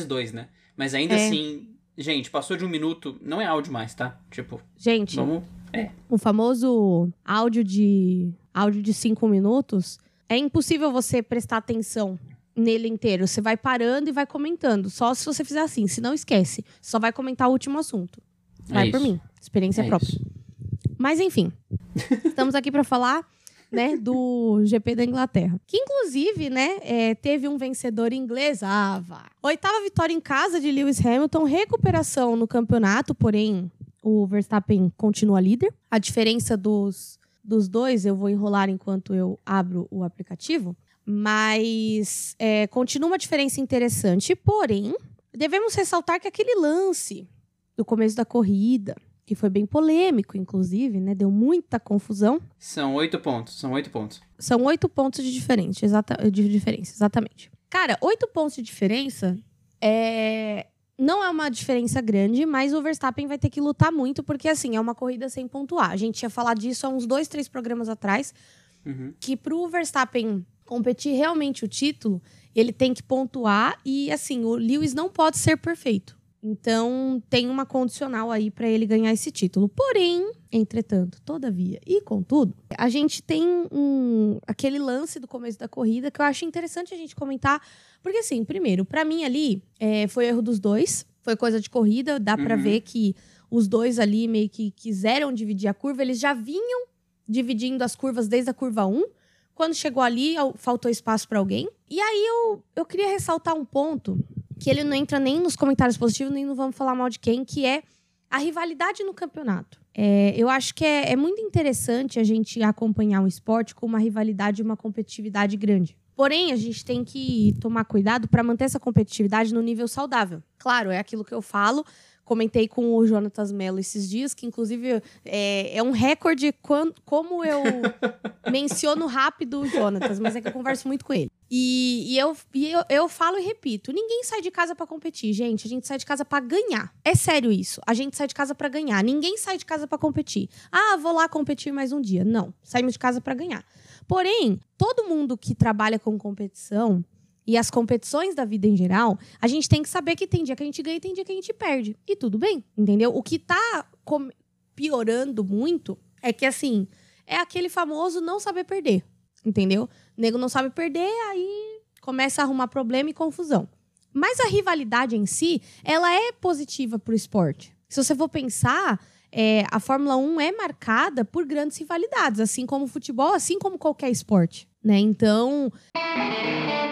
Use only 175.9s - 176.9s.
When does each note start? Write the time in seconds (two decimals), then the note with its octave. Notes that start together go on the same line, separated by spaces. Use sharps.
175.96 E4
176.16 B2 G#4
176.31 A3
176.43 D#3 A3
176.68 D4